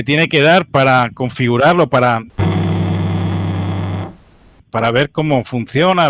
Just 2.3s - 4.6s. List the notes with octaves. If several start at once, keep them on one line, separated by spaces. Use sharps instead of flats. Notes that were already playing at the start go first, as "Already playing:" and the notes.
G2 D#3 E3 F#3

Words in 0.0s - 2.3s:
tiene que dar para configurarlo, para,